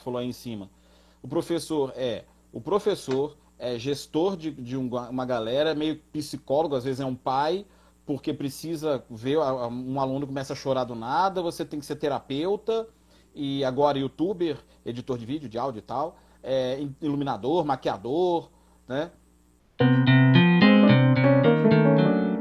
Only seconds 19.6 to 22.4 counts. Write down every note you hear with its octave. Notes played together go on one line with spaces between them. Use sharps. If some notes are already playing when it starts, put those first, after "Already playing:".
C3 B3
C3
F3
G#3 C4
D4
C3
C3
C#4
D#3 A#3
A3
D#3
C#4
F#3
D4